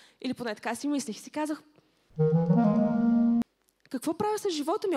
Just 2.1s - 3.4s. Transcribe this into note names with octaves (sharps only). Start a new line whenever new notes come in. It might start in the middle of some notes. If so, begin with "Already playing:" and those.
D#3
E3
F#3
A#3
G#3
A#3